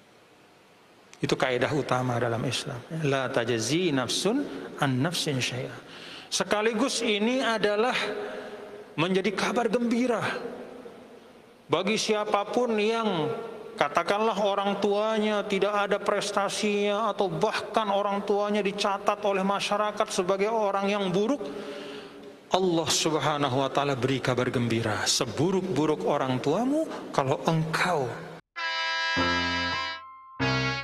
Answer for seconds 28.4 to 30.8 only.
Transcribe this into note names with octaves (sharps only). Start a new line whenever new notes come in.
C4 E4
F2 C5 E6
C6
C2 C#4